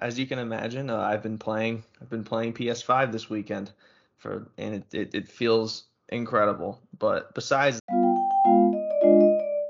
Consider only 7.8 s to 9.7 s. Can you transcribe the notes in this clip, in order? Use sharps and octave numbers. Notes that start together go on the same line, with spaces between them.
G3 B3 F4 F5
G5
G5
G5
G#3 B3 F4 F5
D#5
D5
G#3 D4 F4 D#5
D#5
D5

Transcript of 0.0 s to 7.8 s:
as you can imagine, uh, I've been playing. I've been playing PS5 this weekend, for and it, it it feels incredible. But besides